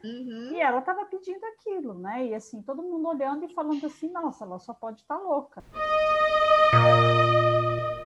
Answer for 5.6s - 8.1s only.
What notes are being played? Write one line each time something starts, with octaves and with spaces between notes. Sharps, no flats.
D#5
A#2